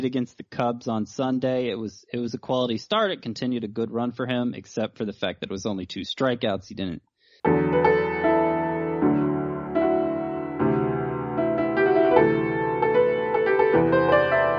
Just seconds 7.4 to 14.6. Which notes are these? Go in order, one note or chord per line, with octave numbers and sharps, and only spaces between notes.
E2 D3 F#3 A4
B4
A4
E4
D2 D3 F#3
E4
F#4
D2 C3 E3
E4
E4
G4
F#4
E4
F#4
B4
D2 C3 E3 A4
A4
B4
A4
G4
A4
E2 C3 E3 B4
C5
C5
D5
E5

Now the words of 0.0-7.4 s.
against the Cubs on Sunday, it was it was a quality start. It continued a good run for him, except for the fact that it was only two strikeouts. He didn't.